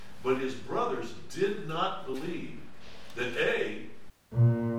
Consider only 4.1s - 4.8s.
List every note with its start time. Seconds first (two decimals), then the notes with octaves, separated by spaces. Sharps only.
4.32 A#2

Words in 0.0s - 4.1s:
But his brothers did not believe that A,